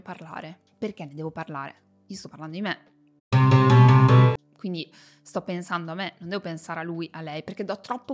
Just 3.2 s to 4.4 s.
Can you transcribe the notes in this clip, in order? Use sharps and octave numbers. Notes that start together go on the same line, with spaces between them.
C3
C3
B2
C3
B2 D3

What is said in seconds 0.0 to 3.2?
parlare, perché ne devo parlare? Io sto parlando di me.